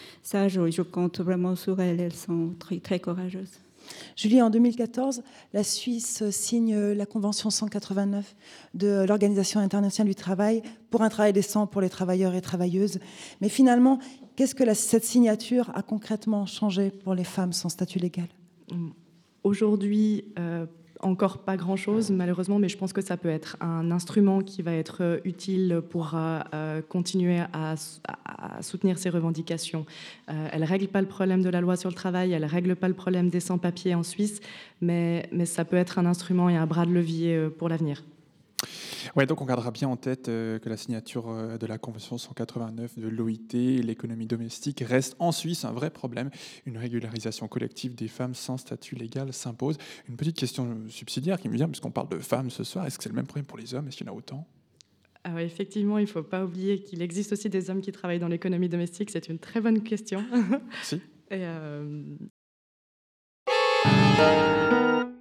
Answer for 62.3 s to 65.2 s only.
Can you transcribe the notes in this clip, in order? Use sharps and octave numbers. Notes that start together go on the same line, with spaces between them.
G#4 A4 B4 C5 C#6
A1 G2 B2 D3 G3
D#3 A#5 F6
B3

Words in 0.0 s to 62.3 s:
ça, je, je compte vraiment sur elles, elles sont très, très courageuses. Julie, en 2014, la Suisse signe la Convention 189 de l'Organisation internationale du travail pour un travail décent pour les travailleurs et travailleuses. Mais finalement, qu'est-ce que la- cette signature a concrètement changé pour les femmes sans statut légal? Aujourd'hui, euh, encore pas grand-chose, malheureusement, mais je pense que ça peut être un instrument qui va être euh, utile pour euh, euh, continuer à, soutenir ces revendications. Euh, elle ne règle pas le problème de la loi sur le travail, elle ne règle pas le problème des sans-papiers en Suisse, mais, mais ça peut être un instrument et un bras de levier pour l'avenir. Ouais, donc on gardera bien en tête euh, que la signature euh, de la Convention 189 de l'OIT l'économie domestique reste en Suisse un vrai problème. Une régularisation collective des femmes sans statut légal s'impose. Une petite question subsidiaire qui me vient, puisqu'on parle de femmes ce soir, est-ce que c'est le même problème pour les hommes? Est-ce qu'il y en a autant? Ah ouais, effectivement, il ne faut pas oublier qu'il existe aussi des hommes qui travaillent dans l'économie domestique. C'est une très bonne question. Si. Et, euh,